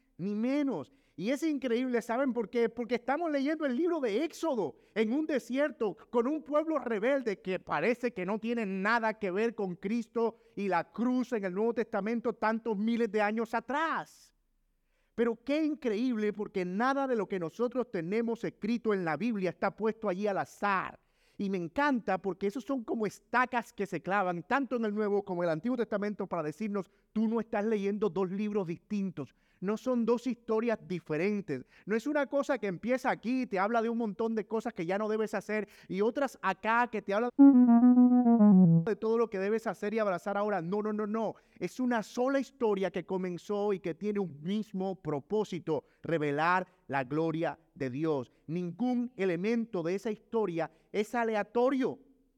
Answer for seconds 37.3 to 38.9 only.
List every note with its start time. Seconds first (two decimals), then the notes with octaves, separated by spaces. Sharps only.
37.39 C#4
37.53 B3
37.67 A#3
37.82 B3
37.96 B3
38.10 B3
38.25 A#3
38.39 G#3
38.52 F#3
38.65 E3